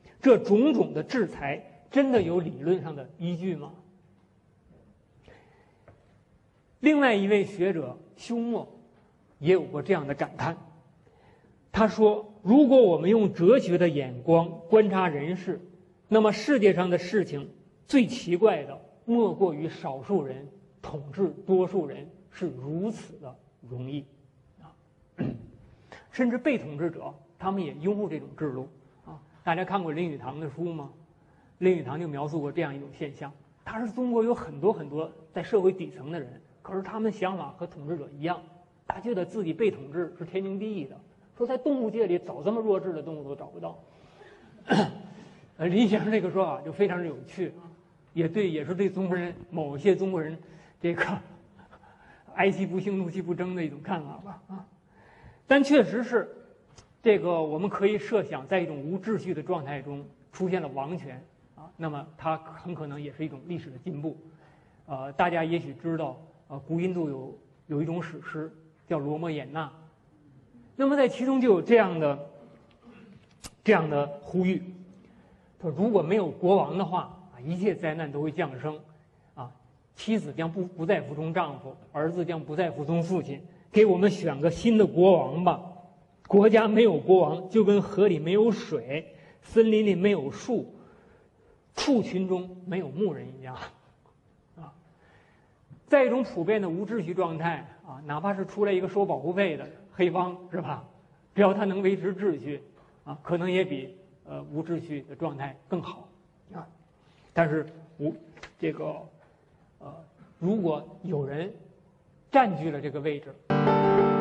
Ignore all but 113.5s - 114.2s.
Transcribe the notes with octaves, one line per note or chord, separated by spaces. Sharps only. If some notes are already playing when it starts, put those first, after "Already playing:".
Already playing: D3 G3 A#3 G4
G3 A4
G4
A#3
A4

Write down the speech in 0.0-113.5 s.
这种种的制裁真的有理论上的依据吗？”另外一位学者休谟也有过这样的感叹，他说。如果我们用哲学的眼光观察人世，那么世界上的事情最奇怪的莫过于少数人统治多数人是如此的容易啊！甚至被统治者他们也拥护这种制度啊！大家看过林语堂的书吗？林语堂就描述过这样一种现象：他是中国有很多很多在社会底层的人，可是他们想法和统治者一样，他觉得自己被统治是天经地义的。说在动物界里找这么弱智的动物都找不到，呃，林先生这个说法就非常的有趣啊，也对，也是对中国人某些中国人这个哀其不幸，怒其不争的一种看法吧啊。但确实是，这个我们可以设想，在一种无秩序的状态中出现了王权啊，那么它很可能也是一种历史的进步。呃，大家也许知道，呃，古印度有有一种史诗叫《罗摩衍那》。那么在其中就有这样的这样的呼吁：说如果没有国王的话，一切灾难都会降生，啊，妻子将不不再服从丈夫，儿子将不再服从父亲，给我们选个新的国王吧。国家没有国王，就跟河里没有水，森林里没有树，畜群中没有牧人一样，啊，在一种普遍的无秩序状态啊，哪怕是出来一个收保护费的。黑帮是吧？只要他能维持秩序，啊，可能也比呃无秩序的状态更好。但是无这个呃，如果有人占据了这个位置，